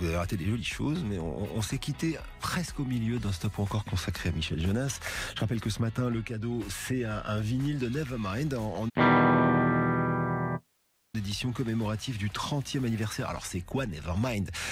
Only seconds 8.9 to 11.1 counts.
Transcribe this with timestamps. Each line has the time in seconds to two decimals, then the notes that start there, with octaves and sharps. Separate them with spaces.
8.97 E2 B2 D#3 G3